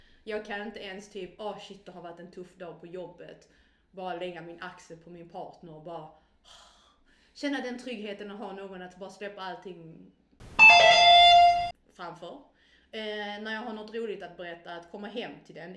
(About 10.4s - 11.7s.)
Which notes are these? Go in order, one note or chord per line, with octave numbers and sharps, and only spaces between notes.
A5
F5
E5
F5